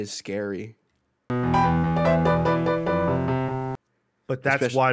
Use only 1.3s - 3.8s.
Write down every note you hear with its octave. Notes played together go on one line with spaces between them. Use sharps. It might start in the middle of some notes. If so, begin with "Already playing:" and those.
Already playing: B2
E2
G5 B5
E2
E2
D5
E2 C5 E5
B2 B4 D5
E3 B4 D5
E3 B4 D5
F2 B4 D5
C3
C3
C3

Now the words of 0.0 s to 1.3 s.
is scary.